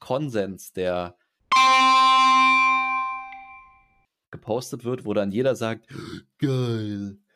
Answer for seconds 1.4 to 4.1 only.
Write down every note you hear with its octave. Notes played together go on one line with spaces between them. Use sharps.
G5 C6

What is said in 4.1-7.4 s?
gepostet wird, wo dann jeder sagt, geil,